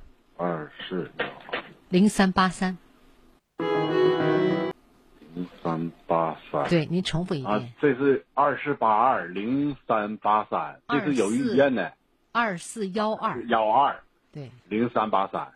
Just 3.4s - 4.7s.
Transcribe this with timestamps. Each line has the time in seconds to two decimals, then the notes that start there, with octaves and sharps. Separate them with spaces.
3.60 E3 G#4
3.75 D#3
3.90 E3 F#4
4.05 E3
4.20 D#3 E4
4.35 F#3
4.51 E3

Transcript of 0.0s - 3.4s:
二四幺零三八三。